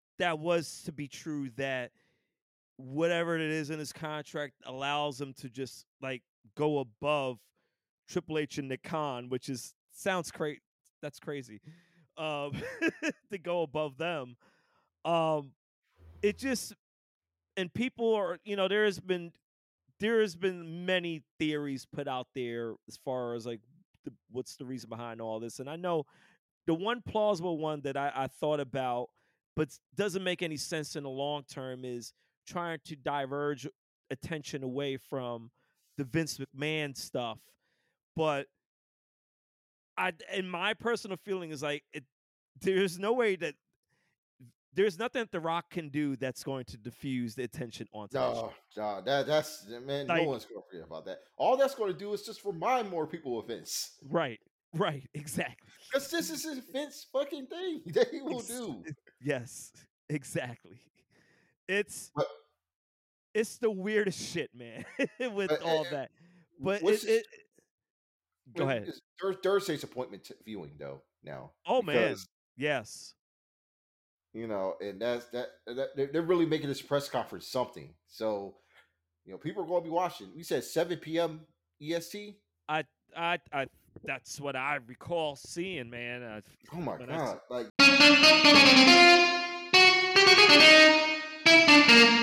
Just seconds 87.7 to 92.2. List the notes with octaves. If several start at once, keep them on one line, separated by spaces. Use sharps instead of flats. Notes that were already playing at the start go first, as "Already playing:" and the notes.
C#4
D4
D#4
D4
C#4
C4
C4
F4
F#4
G4
F#4
G#4
D4
D#4
E4
D4
A#3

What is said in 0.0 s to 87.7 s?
that was to be true that whatever it is in his contract allows him to just like go above Triple H and Nick Khan, which is sounds great. That's crazy. Um, to go above them. Um, it just and people are you know there has been there has been many theories put out there as far as like the, what's the reason behind all this and i know the one plausible one that I, I thought about but doesn't make any sense in the long term is trying to diverge attention away from the Vince McMahon stuff. But I, and my personal feeling, is like it. There's no way that there's nothing that The Rock can do that's going to diffuse the attention on. No, no, that that's man. Like, no one's going to forget about that. All that's going to do is just remind more people of Vince. Right, right, exactly. Because this is his Vince fucking thing that he will do. Yes, exactly. It's but, it's the weirdest shit, man. with but, all uh, that, but it, it, go ahead. Thursday's appointment viewing though now. Oh man, yes you know, and that's that, that they're really making this press conference something. So, you know, people are going to be watching. We said 7 p.m. EST. I, I, I, that's what I recall seeing, man. Uh, oh my god! Like,